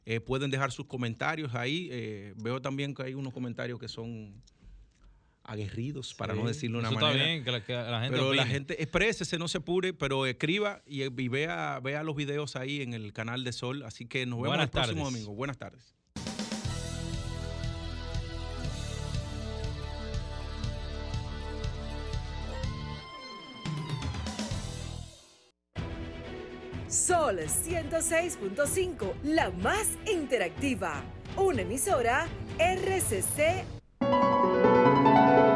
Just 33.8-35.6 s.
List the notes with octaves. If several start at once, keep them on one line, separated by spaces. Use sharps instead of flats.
B2 C#5
B5
B2 C#6
B5
F#3
B4
B2 A4
B4
C#3 B5
B5
A3 A5
F#5
A3 B4
A4